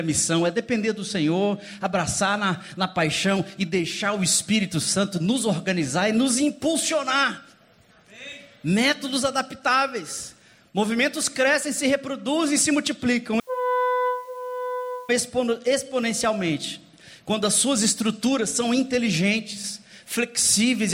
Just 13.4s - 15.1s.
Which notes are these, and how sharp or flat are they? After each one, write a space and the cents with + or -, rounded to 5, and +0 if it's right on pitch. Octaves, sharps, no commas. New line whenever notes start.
B4 +20
B4 +20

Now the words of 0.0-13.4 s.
a missão é depender do Senhor, abraçar na, na paixão e deixar o Espírito Santo nos organizar e nos impulsionar. Métodos adaptáveis. Movimentos crescem, se reproduzem e se multiplicam